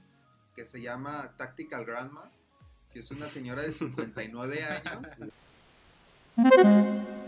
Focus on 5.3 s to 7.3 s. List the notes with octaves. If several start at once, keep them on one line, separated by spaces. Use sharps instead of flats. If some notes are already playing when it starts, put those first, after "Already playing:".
A#3
C4
C5
F#4
G#3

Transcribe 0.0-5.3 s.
que se llama Tactical Grandma, que es una señora de 59 años.